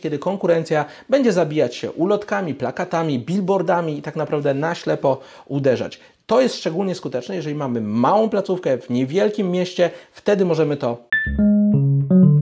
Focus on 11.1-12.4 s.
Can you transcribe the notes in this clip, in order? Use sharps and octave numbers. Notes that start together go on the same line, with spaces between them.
A6
C#2
G#3
C#3
F#3
D3